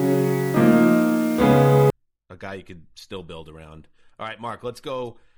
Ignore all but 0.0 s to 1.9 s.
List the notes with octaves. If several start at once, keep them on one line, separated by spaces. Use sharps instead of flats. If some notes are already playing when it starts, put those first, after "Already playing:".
Already playing: C#3 F#3 C#4
F3 A#3 D#4
C#3 G#3 B3